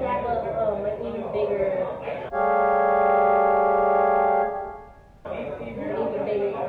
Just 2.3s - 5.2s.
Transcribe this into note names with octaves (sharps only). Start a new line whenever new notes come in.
G3 A3 G4 G#4 C#5 F5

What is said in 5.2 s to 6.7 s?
even bigger.